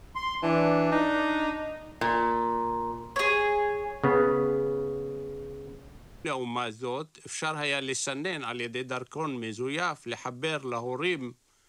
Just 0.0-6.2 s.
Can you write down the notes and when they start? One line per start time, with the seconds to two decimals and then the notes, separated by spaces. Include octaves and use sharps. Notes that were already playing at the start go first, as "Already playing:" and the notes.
0.16 C6
0.43 E3 D4
0.92 D#4
2.01 A#2
3.16 G#4 C#5
4.04 C#3 B3